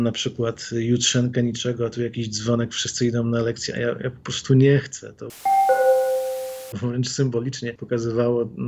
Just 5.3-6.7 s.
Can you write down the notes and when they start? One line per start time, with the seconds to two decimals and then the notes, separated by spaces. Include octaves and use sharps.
5.45 G5
5.69 C5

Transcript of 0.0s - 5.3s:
na przykład Jutrzenkę niczego, a tu jakiś dzwonek, wszyscy idą na lekcję, a ja, ja po prostu nie chcę. To